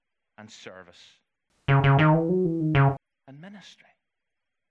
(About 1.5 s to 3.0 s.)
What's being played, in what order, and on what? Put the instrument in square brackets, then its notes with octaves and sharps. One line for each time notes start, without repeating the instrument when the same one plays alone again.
[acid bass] C#3
C#3
D#3
E3
F#3
E3
D#3
C#3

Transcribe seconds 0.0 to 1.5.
and service